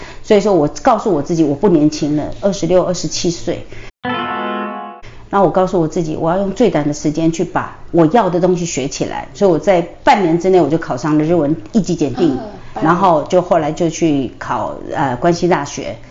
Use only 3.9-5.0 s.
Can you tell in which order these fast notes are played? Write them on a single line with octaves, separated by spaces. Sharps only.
B3 A4 F4 F#4 G#3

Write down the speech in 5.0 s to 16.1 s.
然后我告诉我自己，我要用最短的时间去把我要的东西学起来。所以我在半年之内我就考上了日文一级检定，然后就后来就去考呃关西大学